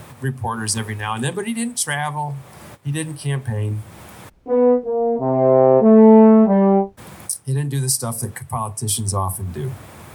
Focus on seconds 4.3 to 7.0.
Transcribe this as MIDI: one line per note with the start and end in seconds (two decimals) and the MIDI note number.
4.48 4.74 59
4.84 5.14 58
5.19 5.78 48
5.81 6.44 57
6.46 6.79 55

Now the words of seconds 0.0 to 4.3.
reporters every now and then, but he didn't travel, he didn't campaign,